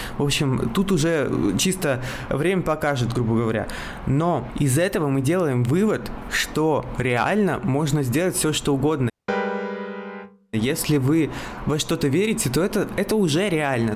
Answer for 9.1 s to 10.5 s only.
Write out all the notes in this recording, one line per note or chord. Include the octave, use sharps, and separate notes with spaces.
G3 G#3 A#4 B4 G5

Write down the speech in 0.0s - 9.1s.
В общем, тут уже чисто время покажет, грубо говоря. Но из этого мы делаем вывод, что реально можно сделать все, что угодно.